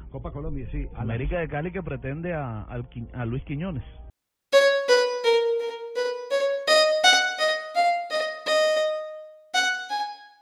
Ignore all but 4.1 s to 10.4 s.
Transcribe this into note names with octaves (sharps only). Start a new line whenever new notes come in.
C#5
B4
A#4
A#4
B4
C#5
D#5
F#5
D#5
F5
D#5
D#5
F#5
G#5